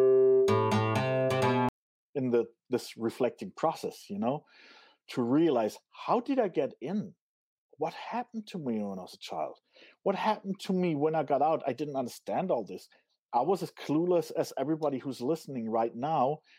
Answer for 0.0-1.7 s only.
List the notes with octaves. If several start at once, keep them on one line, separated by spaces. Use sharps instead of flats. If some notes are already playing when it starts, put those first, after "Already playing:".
Already playing: C3
A2
A2
C3
C3
B2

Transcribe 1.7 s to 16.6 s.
in the this reflecting process, you know, to realize how did I get in? What happened to me when I was a child? What happened to me when I got out? I didn't understand all this. I was as clueless as everybody who's listening right now